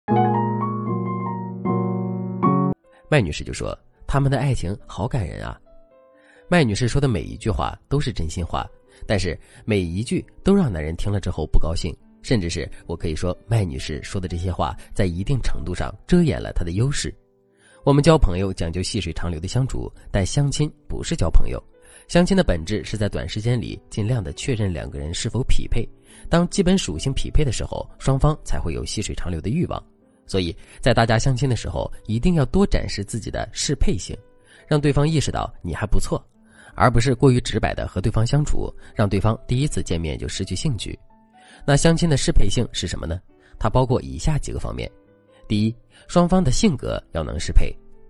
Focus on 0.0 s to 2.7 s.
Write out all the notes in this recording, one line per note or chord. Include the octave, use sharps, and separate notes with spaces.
A#2 G#3 G#5
F#5
G#5
A#5
C#6
A#2 F#3 C6
C6
C6
A#5
A#2 F#3 C6
C#3 F#3 C#6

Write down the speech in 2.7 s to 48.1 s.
麦女士就说：“他们的爱情好感人啊。”麦女士说的每一句话都是真心话，但是每一句都让男人听了之后不高兴，甚至是我可以说，麦女士说的这些话在一定程度上遮掩了她的优势。我们交朋友讲究细水长流的相处，但相亲不是交朋友。相亲的本质是在短时间里尽量的确认两个人是否匹配。当基本属性匹配的时候，双方才会有细水长流的欲望。所以在大家相亲的时候，一定要多展示自己的适配性，让对方意识到你还不错，而不是过于直白的和对方相处，让对方第一次见面就失去兴趣。那相亲的适配性是什么呢？它包括以下几个方面。第一，双方的性格要能适配，